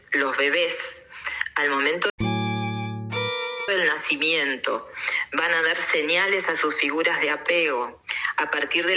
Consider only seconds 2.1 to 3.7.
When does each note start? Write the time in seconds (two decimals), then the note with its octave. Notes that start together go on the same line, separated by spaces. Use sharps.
2.20 A2 F#3 G#5 D6
3.12 A#4 B4 D6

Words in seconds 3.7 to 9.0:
del nacimiento van a dar señales a sus figuras de apego, a partir de